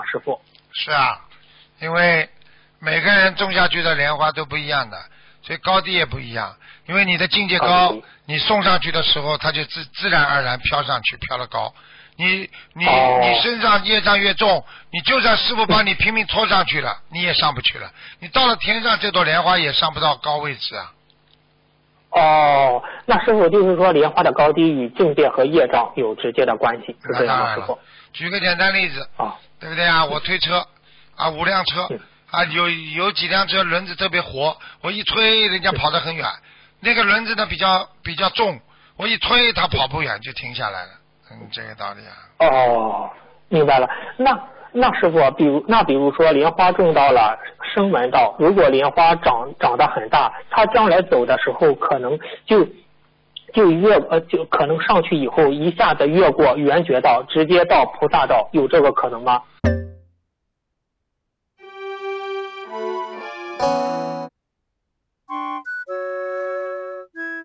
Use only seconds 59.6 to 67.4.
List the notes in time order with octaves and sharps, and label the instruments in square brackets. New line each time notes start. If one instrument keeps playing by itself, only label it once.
[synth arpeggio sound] F2 A#3 G4 C5 D5 A6
[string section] G4 G5
A3 F#4 B5
F4 D5 G#5
[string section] E3 [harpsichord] B3 C#4
[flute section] D4 G5 C6 C#6
F#6
F#4 C#5 E6
E4 G#6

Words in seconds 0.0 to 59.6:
师傅？是啊，因为每个人种下去的莲花都不一样的，所以高低也不一样。因为你的境界高高，你送上去的时候，它就自自然而然飘上去，飘得高。你你、哦你身上业障越重，你就算师傅帮你拼命拖上去了，你也上不去了。你到了天上，这朵莲花也上不到高位置啊。哦，那师傅就是说莲花的高低与境界和业障有直接的关系，是那这样吗？当然了师傅？。举个简单例子，啊，对不对啊？我推车啊，五辆车嗯啊，有有几辆车轮子特别活，我一推人家跑得很远，那个轮子呢比较比较重，我一推它跑不远就停下来了，嗯，这个道理啊。哦，明白了。那那师傅，比如那比如说莲花种到了声闻道，如果莲花长长得很大，它将来走的时候可能就就越呃就可能上去以后一下子越过圆觉道，直接到菩萨道，有这个可能吗？